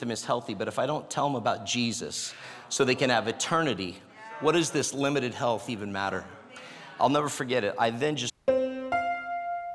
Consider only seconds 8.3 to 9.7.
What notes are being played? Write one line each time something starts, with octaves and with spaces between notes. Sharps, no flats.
C4
F5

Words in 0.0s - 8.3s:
them as healthy, but if I don't tell them about Jesus so they can have eternity, what does this limited health even matter? I'll never forget it. I then just